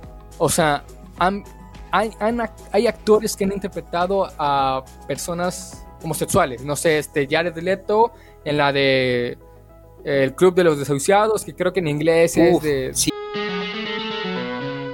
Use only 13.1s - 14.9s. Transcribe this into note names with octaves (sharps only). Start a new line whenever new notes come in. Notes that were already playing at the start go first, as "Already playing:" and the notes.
Already playing: G#4
G#3
F#3
G#3
A3
G#3 A4
A3
G#3
F#3
B2 B4
C#3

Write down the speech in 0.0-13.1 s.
o sea, han- hay, han hay actores que han interpretado a personas homosexuales. No sé, este Jared Leto en la de El Club de los Desahuciados, que creo que en inglés Uf, es de sí.